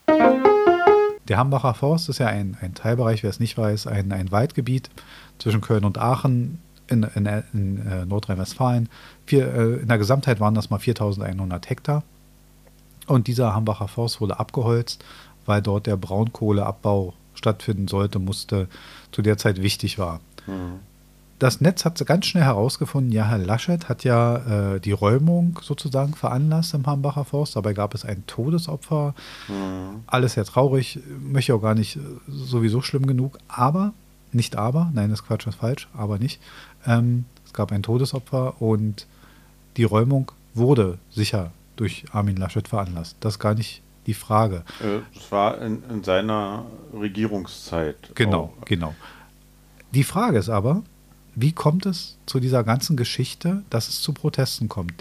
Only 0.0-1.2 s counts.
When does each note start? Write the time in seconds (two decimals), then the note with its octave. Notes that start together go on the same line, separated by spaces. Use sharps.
0.08 D#4
0.20 A#3
0.24 C4
0.45 G#4
0.67 F4
0.87 G#4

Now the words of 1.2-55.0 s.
Der Hambacher Forst ist ja ein, ein Teilbereich, wer es nicht weiß, ein, ein Waldgebiet zwischen Köln und Aachen in, in, in äh, Nordrhein-Westfalen. Äh, in der Gesamtheit waren das mal 4100 Hektar. Und dieser Hambacher Forst wurde abgeholzt, weil dort der Braunkohleabbau stattfinden sollte, musste, zu der Zeit wichtig war. Mhm das Netz hat ganz schnell herausgefunden, ja, Herr Laschet hat ja äh, die Räumung sozusagen veranlasst im Hambacher Forst. Dabei gab es ein Todesopfer. Mhm. Alles sehr traurig, möchte auch gar nicht äh, sowieso schlimm genug. Aber, nicht aber, nein, das Quatsch ist falsch, aber nicht. Ähm, es gab ein Todesopfer und die Räumung wurde sicher durch Armin Laschet veranlasst. Das ist gar nicht die Frage. Es war in, in seiner Regierungszeit. Genau, auch. genau. Die Frage ist aber, wie kommt es zu dieser ganzen Geschichte, dass es zu Protesten kommt?